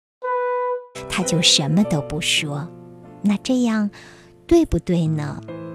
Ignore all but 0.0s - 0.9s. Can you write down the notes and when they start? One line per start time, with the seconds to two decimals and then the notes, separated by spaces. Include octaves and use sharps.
0.24 B4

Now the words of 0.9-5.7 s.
他就什么都不说。那这样。对不对呢？